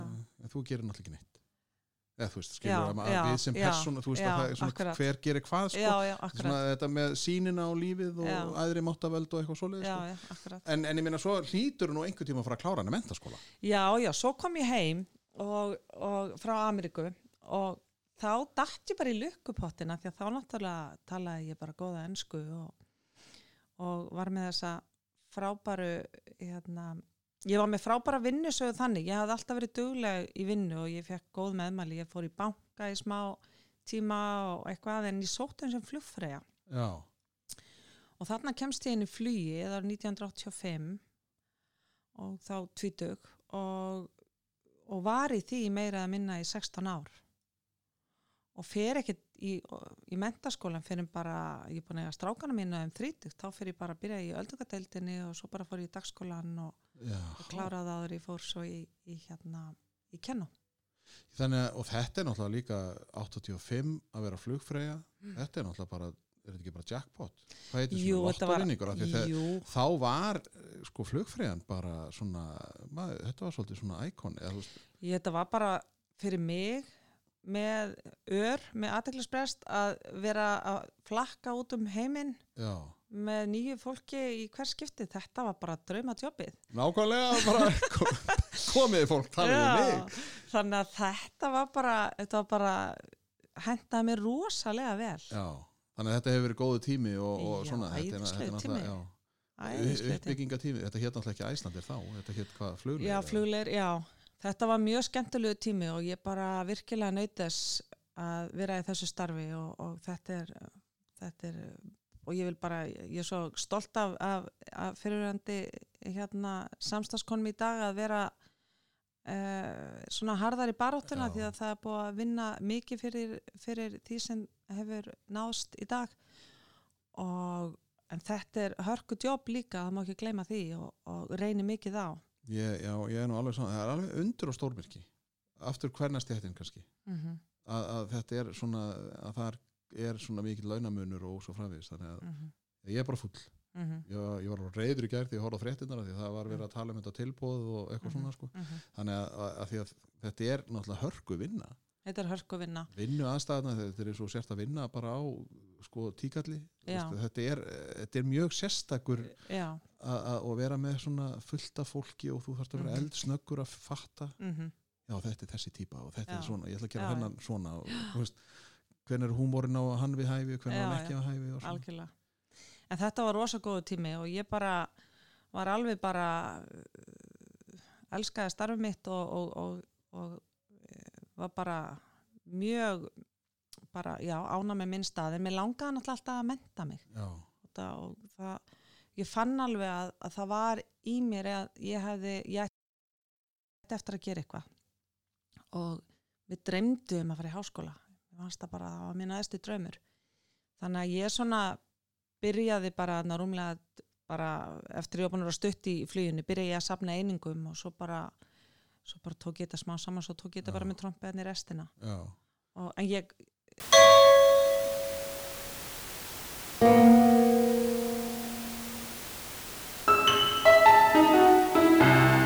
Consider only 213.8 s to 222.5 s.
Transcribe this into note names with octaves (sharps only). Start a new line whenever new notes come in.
C#5 E5 C#6
A#3 B3
E6
F#7
E5
A5
D#4
F#4
E4
C2